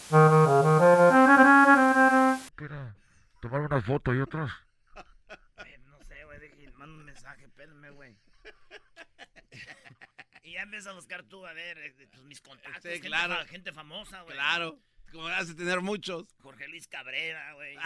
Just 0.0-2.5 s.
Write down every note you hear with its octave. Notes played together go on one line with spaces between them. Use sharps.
D#3
D#3
C#3
D#3
F3
F3
C4
C#4
C4
C#4
C#4
C4
C4
C4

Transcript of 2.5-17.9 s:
Para tomar unas fotos y otras. Eh, no sé, güey, mando un mensaje, espérenme, güey. y ya empieza a buscar tú, a ver, eh, pues, mis contactos. Sí, gente claro. fa- Gente famosa, güey. Claro. Como vas a tener muchos. Jorge Luis Cabrera, güey.